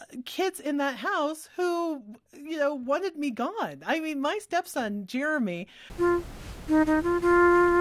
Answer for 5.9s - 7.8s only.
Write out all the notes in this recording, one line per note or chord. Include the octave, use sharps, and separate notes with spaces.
F4
D#4
D#4
F4
F4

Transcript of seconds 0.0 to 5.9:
kids in that house who, you know, wanted me gone. I mean, my stepson, Jeremy,